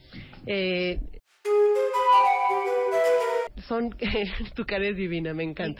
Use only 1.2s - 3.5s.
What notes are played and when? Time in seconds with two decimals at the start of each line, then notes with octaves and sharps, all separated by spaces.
1.45 G#4
1.75 C5
1.93 B5
2.12 G5
2.25 F#5
2.49 G4
2.66 B4
2.91 E5
3.05 B4
3.20 A#4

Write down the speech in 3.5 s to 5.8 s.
son tu cara es divina, me Mi encanta.